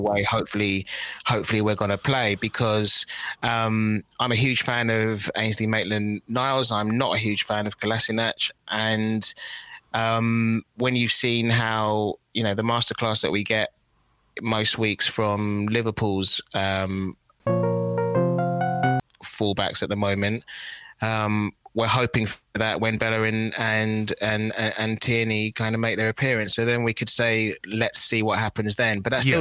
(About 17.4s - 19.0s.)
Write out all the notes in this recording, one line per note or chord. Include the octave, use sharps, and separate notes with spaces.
A#2 F3 C#5
A#4
A#4
C3 F3 C5
F5
F#5
C3 F#5